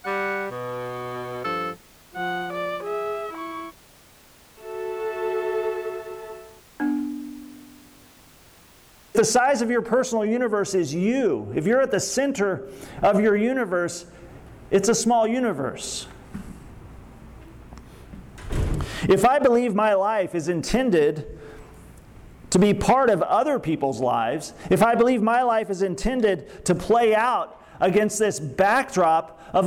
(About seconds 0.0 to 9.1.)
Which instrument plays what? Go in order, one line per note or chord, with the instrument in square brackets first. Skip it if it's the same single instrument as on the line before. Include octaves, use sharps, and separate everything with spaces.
[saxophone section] G3 F#5
B2
G2 F3 A4
[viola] F3 F#5
D5
G#4 E5
E4 C#6
[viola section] F#4 A4 E5 A5
[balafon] B3 D4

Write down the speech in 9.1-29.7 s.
the size of your personal universe is you, if you're at the center of your universe, it's a small universe. If I believe my life is intended to be part of other people's lives, if I believe my life is intended to play out against this backdrop of